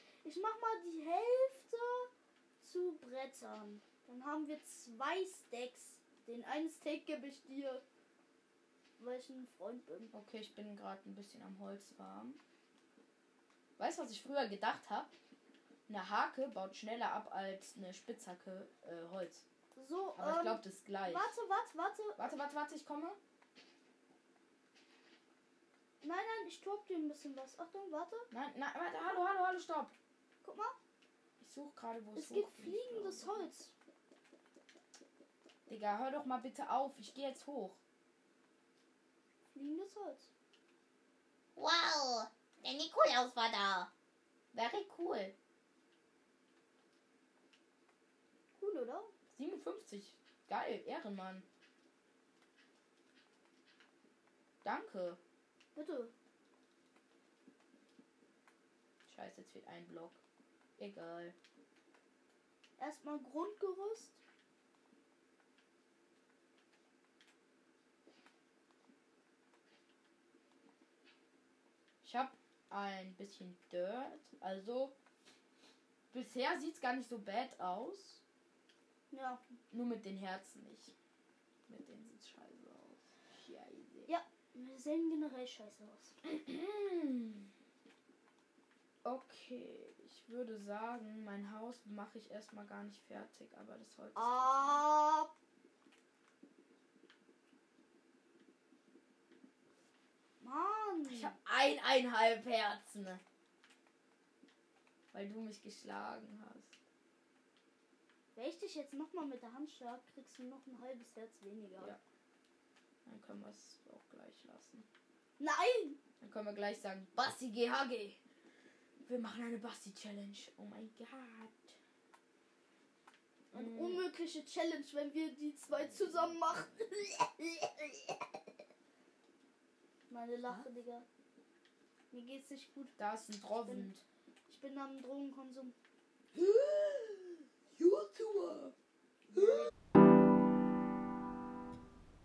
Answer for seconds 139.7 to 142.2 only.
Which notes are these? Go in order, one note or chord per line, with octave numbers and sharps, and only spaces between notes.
E3 G3 B3 D4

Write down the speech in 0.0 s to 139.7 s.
Ich mach mal die Hälfte zu Brettern. Dann haben wir zwei Stacks. Den einen Stack gebe ich dir, weil ich ein Freund bin. Okay, ich bin gerade ein bisschen am Holz warm. Weißt du, was ich früher gedacht habe? Eine Hake baut schneller ab als eine Spitzhacke äh, Holz. So, Aber ich ähm, glaube, das ist gleich. warte, warte, warte. Warte, warte, warte, ich komme. Nein, nein, ich top dir ein bisschen was. Achtung, warte. Nein, nein, warte, hallo, hallo, hallo, stopp. Guck mal. Ich suche gerade, wo es Es gibt fliegendes Holz. ich. Digga, hör doch mal bitte auf. Ich gehe jetzt hoch. Fliegendes Holz. Wow, der Nikolaus war da. Very. Cool, oder? 57. Geil, Ehrenmann. Danke. Bitte. Scheiße, jetzt fehlt ein Block. Egal. Erstmal Grundgerüst. Ich habe ein bisschen Dirt. Also, bisher sieht es gar nicht so bad aus. Ja. Nur mit den Herzen nicht. Mit denen sieht es scheiße aus. Scheiße. Ja. Wir sehen generell scheiße aus. Okay, ich würde sagen, mein Haus mache ich erstmal gar nicht fertig, aber das Holz. Ah. Mann. Ich habe eineinhalb Herzen. Weil du mich geschlagen hast. Wenn ich dich jetzt nochmal mit der Hand schlag, kriegst du noch ein halbes Herz weniger. Ja. Dann können wir es auch gleich lassen. Nein! Dann können wir gleich sagen, Basti GHG. Wir machen eine Basti-Challenge. Oh mein Gott. Eine Mm. unmögliche Challenge, wenn wir die zwei zusammen machen. Meine Lache, Digga. Mir geht's nicht gut. Da ist ein Drovend. Ich bin am Drogenkonsum. YouTuber.